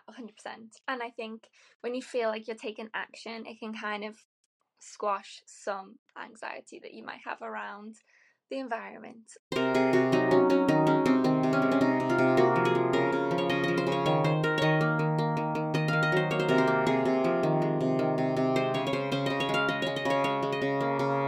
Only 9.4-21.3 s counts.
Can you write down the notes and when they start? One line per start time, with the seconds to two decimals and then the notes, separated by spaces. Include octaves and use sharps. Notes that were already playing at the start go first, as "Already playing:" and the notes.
9.52 C3 A#4 C5
9.74 C3 G#4
9.93 C3 F#4
10.12 F#3 D#4
10.31 F#3 C#4
10.50 F#3 C#4
10.68 D#3 D#4
10.87 G#3 C#4
11.06 C3 C4
11.24 D#3 C4
11.43 C3
11.53 C#4
11.62 G#3
11.72 C#4
11.81 C3 D#4
12.00 C3
12.10 F4
12.18 C3
12.37 A#3 F#4
12.56 F3
12.65 G#4
12.75 F3
12.93 C#3 A#4
13.12 C#3
13.31 F3
13.38 C#5
13.49 C#3 D#5
13.64 F3 D#5
13.78 C5
13.87 C#3
13.92 C#5
14.06 D#3 C#5
14.24 D#3 C5
14.43 D#3 A#4
14.58 D#3 C#5 D#5
14.81 A#3
14.99 D#3
15.18 A#3
15.37 D#3
15.55 D#3
15.74 D#3 D#5
15.88 D#3 F5
16.03 D#5
16.12 F#3 C5
16.31 A#3 C#5
16.39 C5
16.49 C3 A#4
16.58 C5
16.68 A#3
16.87 C3 G#4
17.05 C3
17.24 F3
17.43 D#3
17.62 G#3
17.81 C3
17.99 D#3
18.18 C3
18.37 C3
18.56 G#3 C5
18.74 C#3 C#5
18.87 C#5
18.93 C#3 C5
19.12 C#3 C5
19.26 C#3 D#5
19.40 C#5
19.49 G#3 F5
19.68 G#3 D#5
19.82 G#3 C#5
19.96 D#5
20.05 C#3 C#5
20.24 G#3 C#5
20.43 G#3
20.52 D#5
20.62 C#3
20.81 A#3
20.99 C#3